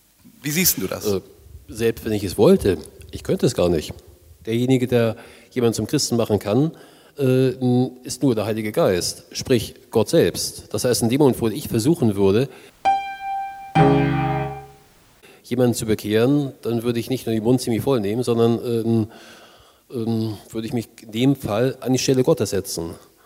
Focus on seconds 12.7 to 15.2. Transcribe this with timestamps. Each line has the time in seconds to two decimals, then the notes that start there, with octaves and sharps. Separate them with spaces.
12.85 G5
13.75 C#2 C#3 E3 G5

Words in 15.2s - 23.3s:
jemanden zu bekehren, dann würde ich nicht nur den Mund ziemlich voll nehmen, sondern ähm, ähm, würde ich mich in dem Fall an die Stelle Gottes setzen.